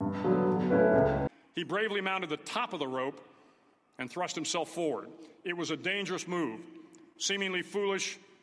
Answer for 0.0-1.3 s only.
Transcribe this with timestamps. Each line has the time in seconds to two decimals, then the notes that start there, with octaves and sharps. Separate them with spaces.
0.01 G2
0.24 D3 F#3 B3
0.47 F#3
0.70 A3 C#4 E4 B4
0.93 C#2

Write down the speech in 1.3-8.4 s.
he bravely mounted the top of the rope and thrust himself forward. It was a dangerous move, seemingly foolish